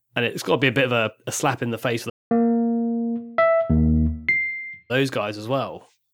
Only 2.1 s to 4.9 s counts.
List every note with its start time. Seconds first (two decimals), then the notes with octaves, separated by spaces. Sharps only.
2.31 A#3
3.38 E5
3.70 D#2
4.29 C7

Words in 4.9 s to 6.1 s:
those guys as well.